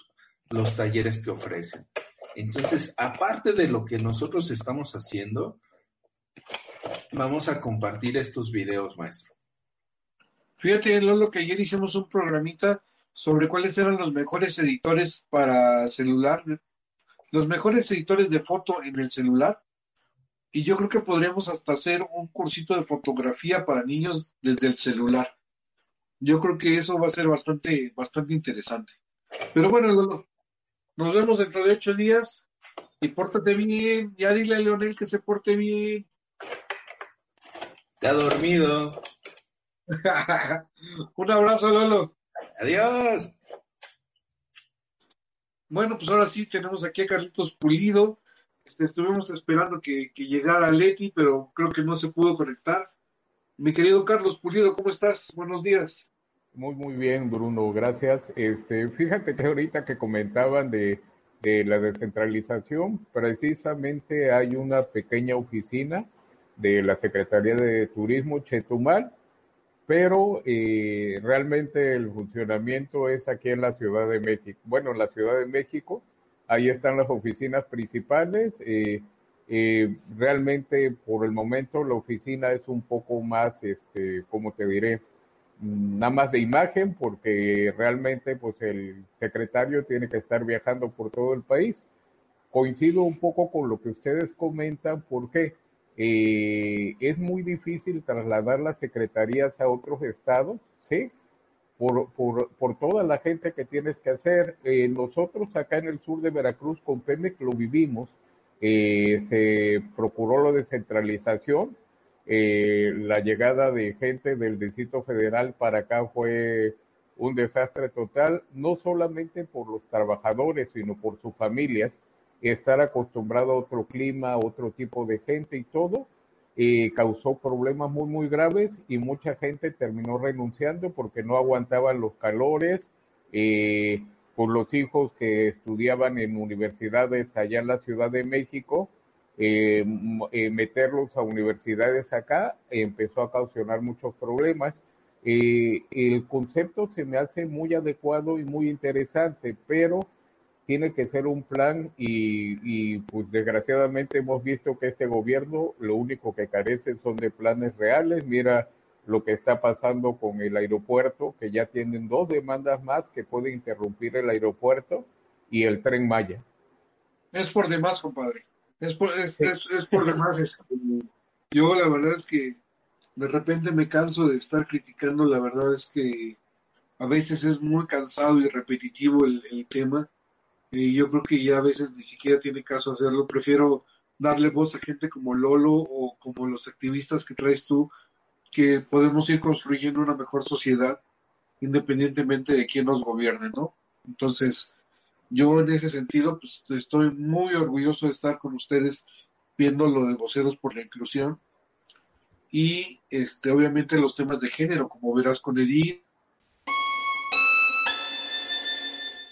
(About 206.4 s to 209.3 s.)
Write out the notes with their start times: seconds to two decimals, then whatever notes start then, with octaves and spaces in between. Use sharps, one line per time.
206.68 C#6
207.32 E6
207.86 A6